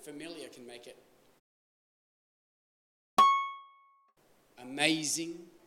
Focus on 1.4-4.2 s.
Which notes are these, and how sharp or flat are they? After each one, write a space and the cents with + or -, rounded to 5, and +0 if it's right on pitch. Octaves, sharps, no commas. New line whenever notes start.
C#6 -10